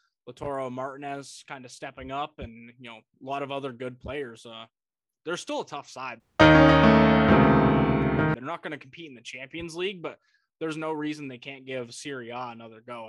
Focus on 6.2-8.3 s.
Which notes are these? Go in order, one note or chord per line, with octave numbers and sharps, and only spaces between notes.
D#2 D#3 D#4
C#4
D#4
A3
C#2 C3 D#3
D#3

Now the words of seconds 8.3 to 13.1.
They're not going to compete in the Champions League, but there's no reason they can't give Serie A another go.